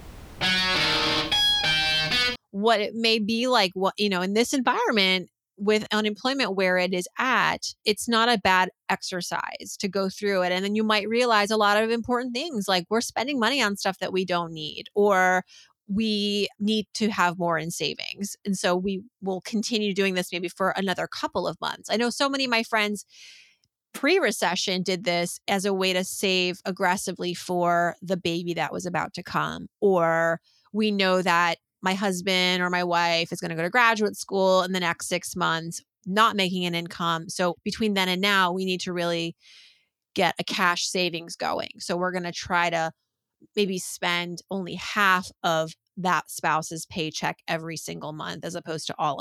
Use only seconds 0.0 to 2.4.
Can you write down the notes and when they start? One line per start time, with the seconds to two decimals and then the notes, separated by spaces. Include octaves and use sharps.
0.42 F#3
0.75 D3 D#3
1.32 G#5
1.64 D#3 G5
2.12 B3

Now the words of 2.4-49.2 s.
what it may be like, what, you know, in this environment, with unemployment where it is at, it's not a bad exercise to go through it. And then you might realize a lot of important things like we're spending money on stuff that we don't need, or we need to have more in savings. And so we will continue doing this maybe for another couple of months. I know so many of my friends pre recession did this as a way to save aggressively for the baby that was about to come, or we know that my husband or my wife is going to go to graduate school in the next six months, not making an income. So between then and now, we need to really get a cash savings going. So we're going to try to maybe spend only half of that spouse's paycheck every single month as opposed to all